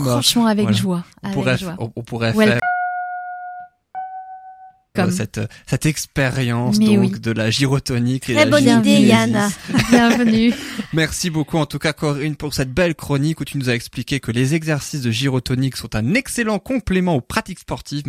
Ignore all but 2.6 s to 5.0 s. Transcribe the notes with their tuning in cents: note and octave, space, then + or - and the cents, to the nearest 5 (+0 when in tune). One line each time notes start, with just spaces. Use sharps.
F#5 -45
F#5 +30